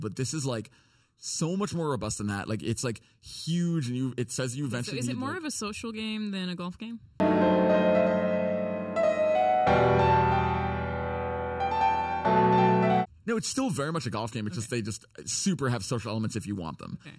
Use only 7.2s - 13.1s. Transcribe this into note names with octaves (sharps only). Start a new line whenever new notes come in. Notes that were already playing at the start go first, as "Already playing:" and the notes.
Already playing: G2 D#3 F#3 A3 D#5
C5
D#5
C5
E5
D#5
E5
D#5
F#5
E2 B2 G3 G5
A5
G5
G5
A5
G5
B2 F#3 A3 A5
A5
G5
E5
F#5